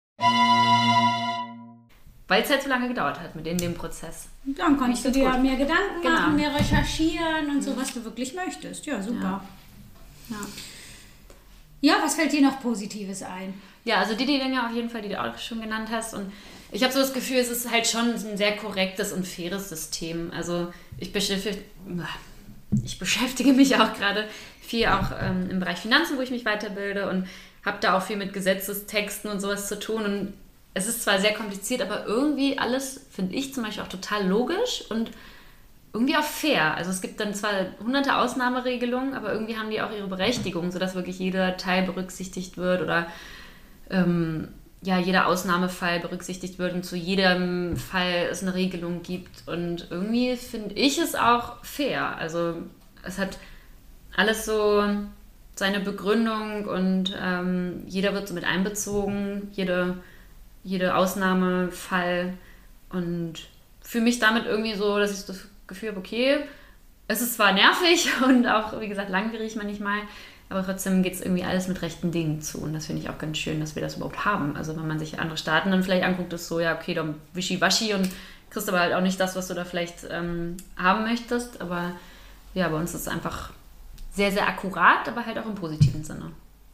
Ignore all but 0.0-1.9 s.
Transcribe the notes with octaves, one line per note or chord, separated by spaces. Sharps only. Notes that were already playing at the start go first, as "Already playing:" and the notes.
A#2 F5 B5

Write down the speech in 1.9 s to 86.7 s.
weil es halt so lange gedauert hat mit in dem Prozess. Dann kannst du dir gut. mehr Gedanken Genau. machen, mehr recherchieren und so, was du wirklich möchtest. Ja, super. Ja. Ja, was fällt dir noch Positives ein? Ja, also die, die Dinge auf jeden Fall, die du auch schon genannt hast. Und ich habe so das Gefühl, es ist halt schon ein sehr korrektes und faires System. Also ich beschäftige, ich beschäftige mich auch gerade viel auch ähm, im Bereich Finanzen, wo ich mich weiterbilde und habe da auch viel mit Gesetzestexten und sowas zu tun. Und es ist zwar sehr kompliziert, aber irgendwie alles, finde ich zum Beispiel auch total logisch und irgendwie auch fair. Also es gibt dann zwar hunderte Ausnahmeregelungen, aber irgendwie haben die auch ihre Berechtigung, sodass wirklich jeder Teil berücksichtigt wird oder ähm, ja, jeder Ausnahmefall berücksichtigt wird und zu jedem Fall es eine Regelung gibt. Und irgendwie finde ich es auch fair. Also es hat alles so seine Begründung und ähm, jeder wird so mit einbezogen, jede, jede Ausnahmefall und fühle mich damit irgendwie so, dass ich das Gefühl habe, okay, es ist zwar nervig und auch, wie gesagt, langwierig manchmal, aber trotzdem geht es irgendwie alles mit rechten Dingen zu. Und das finde ich auch ganz schön, dass wir das überhaupt haben. Also wenn man sich andere Staaten dann vielleicht anguckt, ist so, ja, okay, dann wischiwaschi und kriegst aber halt auch nicht das, was du da vielleicht ähm, haben möchtest. Aber ja, bei uns ist es einfach sehr, sehr akkurat, aber halt auch im positiven Sinne.